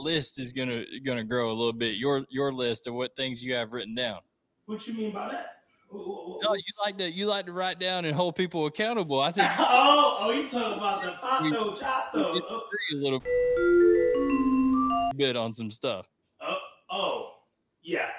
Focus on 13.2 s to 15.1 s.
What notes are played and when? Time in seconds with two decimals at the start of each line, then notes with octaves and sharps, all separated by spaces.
13.25 B4
13.57 F4
13.80 A4
13.95 B4
14.14 C#4
14.30 C4
14.73 D6
14.90 F5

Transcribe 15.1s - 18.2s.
bit on some stuff. Oh, oh, yeah,